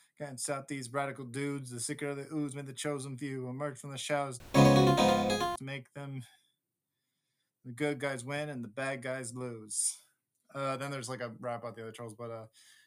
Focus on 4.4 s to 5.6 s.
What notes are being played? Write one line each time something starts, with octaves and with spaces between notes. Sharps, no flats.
C#2 C#3 F3 G#3 B3 C#5
C#5
F#4
F4
G#2 F3 B3 D#4
F4
G#4
F4